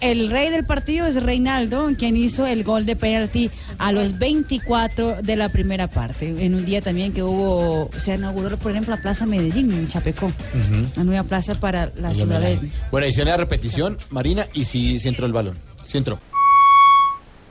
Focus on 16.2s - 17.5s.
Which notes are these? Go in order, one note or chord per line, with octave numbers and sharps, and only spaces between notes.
C#6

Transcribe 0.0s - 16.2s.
el rey del partido es Reinaldo, quien hizo el gol de penalti a los 24 de la primera parte. En un día también que hubo, se inauguró, por ejemplo, la Plaza Medellín en Chapecó, una nueva plaza para la ciudad de... Bueno, hicieron la repetición, Marina, y sí, sí entró el balón. Sí entró.